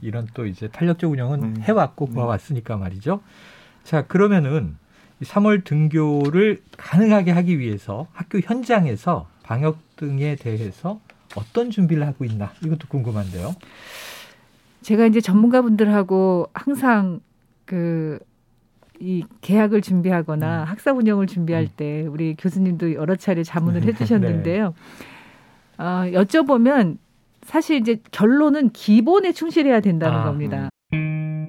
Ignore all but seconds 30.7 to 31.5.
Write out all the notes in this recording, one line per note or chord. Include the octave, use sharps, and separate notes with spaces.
D#3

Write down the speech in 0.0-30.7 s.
이런 또 이제 탄력적 운영은 음. 해왔고 보아왔으니까 말이죠. 자 그러면은 3월 등교를 가능하게 하기 위해서 학교 현장에서 방역 등에 대해서 어떤 준비를 하고 있나 이것도 궁금한데요. 제가 이제 전문가분들하고 항상 그 이 계약을 준비하거나 음. 학사 운영을 준비할 음. 때 우리 교수님도 여러 차례 자문을 네. 해주셨는데요. 네. 어, 여쭤보면 사실 이제 결론은 기본에 충실해야 된다는 아, 겁니다.